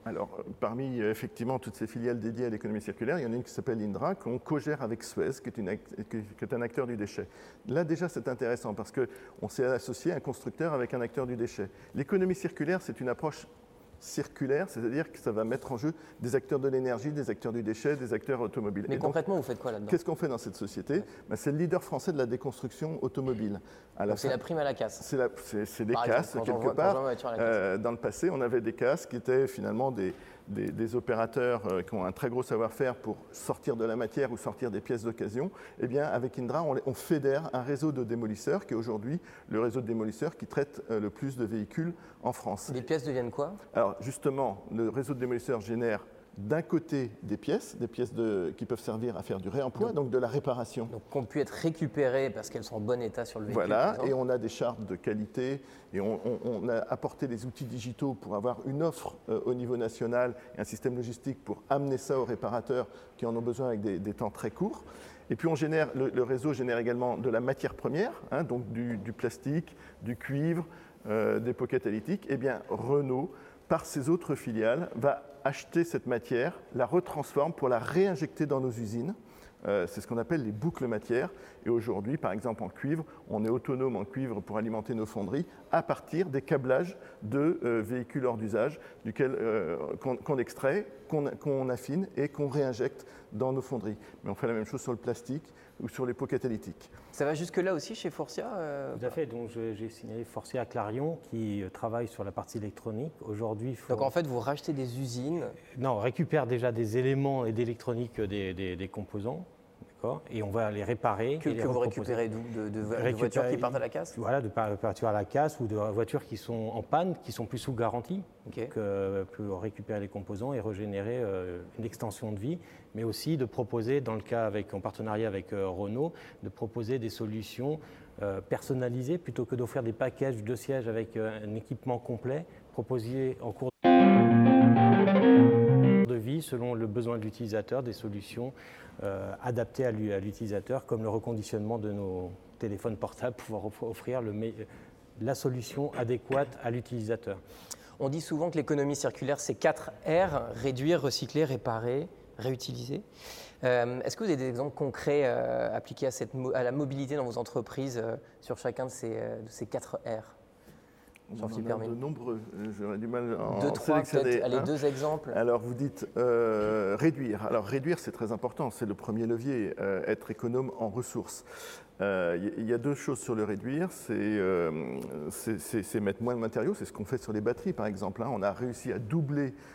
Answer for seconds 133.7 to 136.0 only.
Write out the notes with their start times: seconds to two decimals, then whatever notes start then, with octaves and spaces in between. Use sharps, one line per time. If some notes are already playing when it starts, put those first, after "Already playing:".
133.84 C4 F4
134.00 G3
134.16 A#2
134.31 A#2
134.45 C4
134.61 A#2
134.76 A#2 G4
134.92 G3 G4
134.99 A4
135.06 G3 D5
135.15 C5
135.22 C4 A#4
135.36 A#2
135.52 A#2
135.68 C3
135.83 G3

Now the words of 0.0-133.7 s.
Alors, euh, parmi euh, effectivement toutes ces filiales dédiées à l'économie circulaire, il y en a une qui s'appelle Indra, qu'on co-gère avec Suez, qui est, une, qui est, un acteur du déchet. Là, déjà, c'est intéressant parce qu'on s'est associé un constructeur avec un acteur du déchet. L'économie circulaire, c'est une approche circulaire, c'est-à-dire que ça va mettre en jeu des acteurs de l'énergie, des acteurs du déchet, des acteurs automobiles. Mais concrètement, vous faites quoi là-dedans? Qu'est-ce qu'on fait dans cette société? Ben, C'est le leader français de la déconstruction automobile. C'est la prime à la casse C'est des casses, quelque part. Euh, dans le passé, on avait des casses qui étaient finalement des, des, opérateurs euh, qui ont un très gros savoir-faire pour sortir de la matière ou sortir des pièces d'occasion, eh bien, avec Indra, on, fédère un réseau de démolisseurs qui est aujourd'hui le réseau de démolisseurs qui traite euh, le plus de véhicules en France. Les pièces deviennent quoi? Alors, justement, le réseau de démolisseurs génère d'un côté des pièces, des pièces qui peuvent servir à faire du réemploi, donc, de la réparation. Donc qui ont pu être récupérées parce qu'elles sont en bon état sur le véhicule. Voilà, et on a des chartes de qualité et on, a apporté des outils digitaux pour avoir une offre euh, au niveau national et un système logistique pour amener ça aux réparateurs qui en ont besoin avec des, temps très courts. Et puis on génère, le, réseau génère également de la matière première, hein, donc du, plastique, du cuivre, euh, des pockets lithiques. Eh bien, Renault, par ses autres filiales, va acheter cette matière, la retransforme pour la réinjecter dans nos usines. Euh, c'est ce qu'on appelle les boucles matières. Et aujourd'hui, par exemple en cuivre, on est autonome en cuivre pour alimenter nos fonderies à partir des câblages de euh, véhicules hors d'usage euh, qu'on extrait, qu'on affine et qu'on réinjecte dans nos fonderies. Mais on fait la même chose sur le plastique ou sur les pots catalytiques. Ça va jusque-là aussi chez Forcia euh, Tout à fait. Donc j'ai signalé Forcia Clarion qui euh, travaille sur la partie électronique. Aujourd'hui, Donc en fait, vous rachetez des usines Non, on récupère déjà des éléments et d'électronique des, des, composants. D'accord Et on va les réparer. Que, et les que vous récupérez de, de- de Récupérer- voitures qui partent à la casse? Voilà, de voitures à la casse ou de voitures qui sont en panne, qui sont plus sous garantie, donc, euh, pour récupérer les composants et régénérer euh, une extension de vie, mais aussi de proposer, dans le cas avec, en partenariat avec euh, Renault, de proposer des solutions personnalisées plutôt que d'offrir des packages de sièges avec un équipement complet, proposer en cours